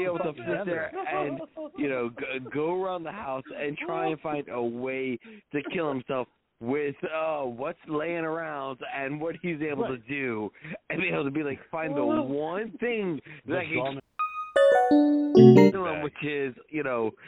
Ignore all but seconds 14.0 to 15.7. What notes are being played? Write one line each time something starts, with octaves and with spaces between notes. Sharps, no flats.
D#6
C#5 D#5 F#6 A6
B4 F#5
D4
C3 A3 F#4
G3 D4 A#4 A#5 C7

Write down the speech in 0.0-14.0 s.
able to sit there and you know go, go around the house and try and find a way to kill himself with uh what's laying around and what he's able to do and be able to be like find the one thing The that can garment